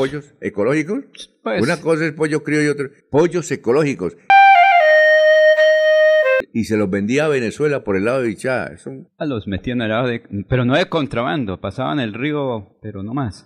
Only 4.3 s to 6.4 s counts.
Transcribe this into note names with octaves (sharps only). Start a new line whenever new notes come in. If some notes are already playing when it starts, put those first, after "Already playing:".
Already playing: G5
F5
G5
F5
D#5
D#5
C5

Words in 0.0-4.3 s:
pollos ecológicos? Pues- Una cosa es pollo criollo y otra, pollos ecológicos.